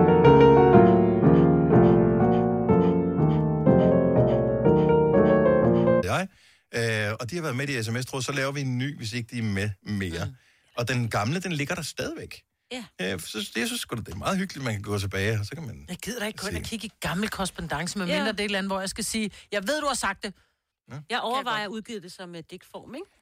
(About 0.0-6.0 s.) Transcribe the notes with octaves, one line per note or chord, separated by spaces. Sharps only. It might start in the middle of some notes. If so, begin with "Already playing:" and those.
Already playing: F2 D#3 F#3 A#3 F#4 A4
A#4
C#2 C#3 A3 A#4
A#4
F#4
A2 F#3 A#3 F4
D#2 C#3 F3 A#3
C2 A#2 F3 A3
A#2 F3 A#3 F#4
F#2 F3 A#3 A4
D#2 D#3 A3
F2 C3 F#3 A3 C5
D#5
C#5
C2 A#2 A3 D#5
C#5
C#5
D#2 D#3 F#3 A3 A#4
A#4
D#2 D#3 F#3 A3 C#5
C#5
C5
A#2 F3 A#3 C5
C5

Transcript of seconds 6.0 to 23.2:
jeg. Øh, og de har været med i sms-tråde, så laver vi en ny, hvis ikke de er med mere. Mm. Og den gamle, den ligger der stadigvæk. Ja. Øh, så jeg synes sgu da, det er meget hyggeligt, man kan gå tilbage, og så kan man... Jeg gider da ikke og Se. kigge i gammel korrespondence, med Ja. mindre det er et eller andet, hvor jeg skal sige, jeg ved, du har sagt det, Jeg overvejer at udgive det som uh, digtform, ikke?